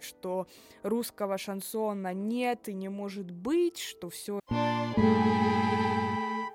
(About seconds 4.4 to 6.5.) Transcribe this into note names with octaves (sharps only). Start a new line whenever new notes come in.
A#2 D4 D5 C6
G2 A#2 A3 G#4 A4 G5 B5